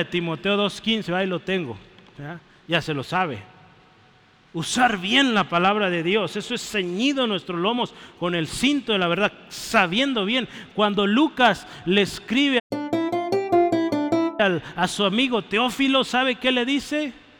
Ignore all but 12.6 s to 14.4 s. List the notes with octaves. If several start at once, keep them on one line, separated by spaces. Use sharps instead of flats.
D4
E4
F4
G4
F4
E4
D4
E4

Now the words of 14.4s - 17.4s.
a su amigo Teófilo, ¿sabe qué le dice?